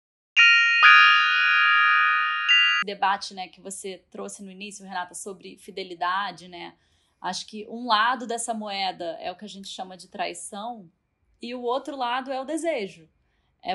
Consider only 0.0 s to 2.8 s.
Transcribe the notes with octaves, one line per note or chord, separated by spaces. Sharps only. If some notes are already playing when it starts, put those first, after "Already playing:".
F6 A#6 D7 D#7 F7
D#6 F6 F#6 G#6 A6 D7
B6 F7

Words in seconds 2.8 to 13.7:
debate né, que você trouxe no início, Renata, sobre fidelidade, né? Acho que um lado dessa moeda é o que a gente chama de traição, e o outro lado é o desejo. É